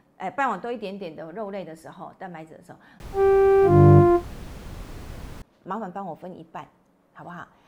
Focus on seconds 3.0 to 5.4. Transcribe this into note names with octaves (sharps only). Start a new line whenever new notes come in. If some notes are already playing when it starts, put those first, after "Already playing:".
G4
G2 D3 F4